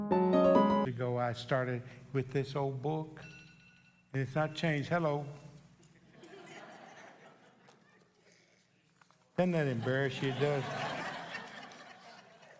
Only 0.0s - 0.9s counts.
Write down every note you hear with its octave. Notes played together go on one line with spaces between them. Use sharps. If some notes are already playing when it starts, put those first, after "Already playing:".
Already playing: G#3
F#3 A5
C#4 D#5
C#5
G#3 B5
B5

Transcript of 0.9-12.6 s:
ago, I started with this old book, and it's not changed. Hello. Doesn't that embarrass you? It does.